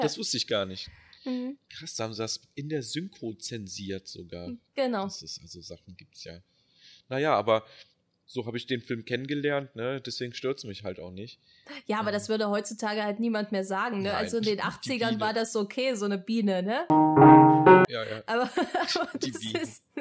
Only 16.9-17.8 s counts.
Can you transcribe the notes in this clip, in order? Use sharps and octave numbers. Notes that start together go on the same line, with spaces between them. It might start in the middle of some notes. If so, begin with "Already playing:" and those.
Already playing: D#3
C#3
D#3
F#3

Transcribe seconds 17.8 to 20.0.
Ja, ja. Aber, aber das, ist,